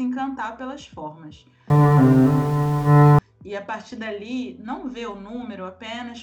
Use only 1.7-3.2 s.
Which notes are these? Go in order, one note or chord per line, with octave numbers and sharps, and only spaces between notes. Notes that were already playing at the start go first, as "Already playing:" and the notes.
Already playing: D3
C3
D3
D3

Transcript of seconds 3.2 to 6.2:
E a partir dali, não ver o número apenas